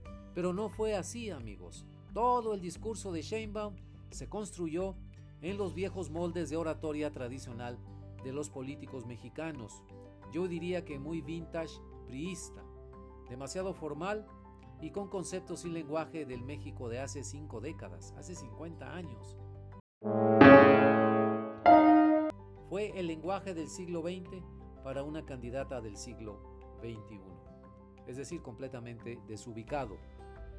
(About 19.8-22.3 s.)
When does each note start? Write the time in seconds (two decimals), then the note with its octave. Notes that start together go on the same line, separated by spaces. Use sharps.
20.03 A2 G#3
20.41 C#3 C#4
21.66 D#4 F5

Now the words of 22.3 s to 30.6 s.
Fue el lenguaje del siglo XX para una candidata del siglo XXI, es decir, completamente desubicado.